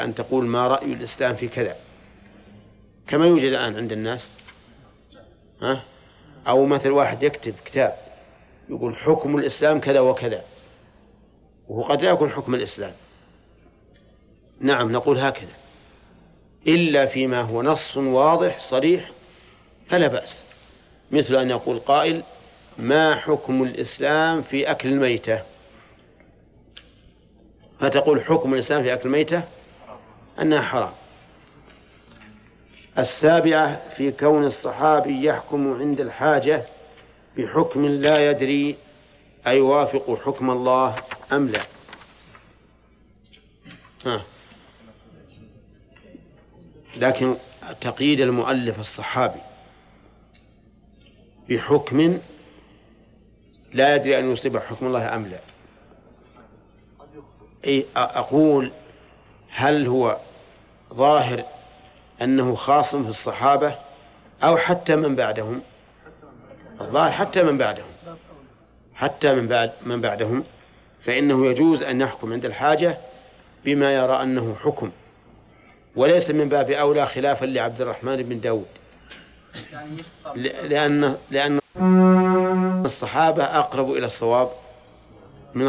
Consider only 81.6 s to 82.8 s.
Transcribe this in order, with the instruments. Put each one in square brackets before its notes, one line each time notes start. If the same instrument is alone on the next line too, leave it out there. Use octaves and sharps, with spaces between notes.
[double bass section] F#3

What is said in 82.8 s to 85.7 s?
الصحابة أقرب إلى الصواب من